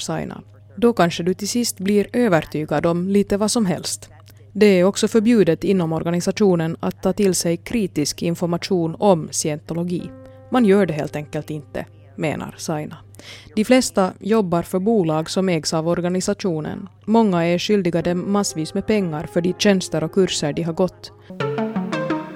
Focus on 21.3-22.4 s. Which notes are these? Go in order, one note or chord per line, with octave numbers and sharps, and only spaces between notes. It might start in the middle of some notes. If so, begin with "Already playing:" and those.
Already playing: F#3
C#3 A4
A3
F#3
D#3 C5
D#4